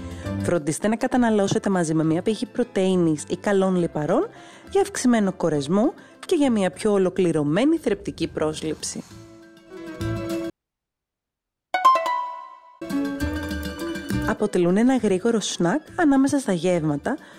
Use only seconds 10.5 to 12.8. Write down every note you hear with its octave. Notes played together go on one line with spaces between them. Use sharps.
F#5
C6
E5
B5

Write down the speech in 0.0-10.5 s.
Φροντίστε να καταναλώσετε μαζί με μια πηγή πρωτεΐνης ή καλών λιπαρών για αυξημένο κορεσμό και για μια πιο ολοκληρωμένη θρεπτική πρόσληψη.